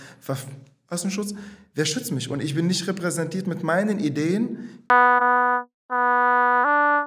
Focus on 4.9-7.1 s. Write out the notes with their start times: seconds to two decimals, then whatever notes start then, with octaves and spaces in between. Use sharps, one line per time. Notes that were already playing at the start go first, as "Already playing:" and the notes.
Already playing: B3
5.20 B3
5.91 B3
6.65 D4